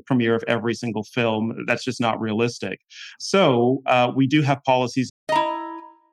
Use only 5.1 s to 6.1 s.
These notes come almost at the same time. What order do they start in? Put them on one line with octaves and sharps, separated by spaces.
D#5 A#5 E4